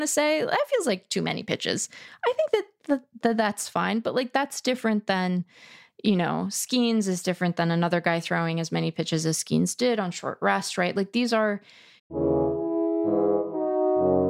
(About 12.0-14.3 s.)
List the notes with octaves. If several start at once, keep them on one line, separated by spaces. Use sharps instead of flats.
D#2 C#3 E3 E4 G#4
E4 G#4
G#2 E3
D#4 F#4
F#2 C#3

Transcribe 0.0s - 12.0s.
to say that feels like too many pitches, I think that, that, that that's fine. But like that's different than, you know, Skenes is different than another guy throwing as many pitches as Skenes did on short rest, right? Like these are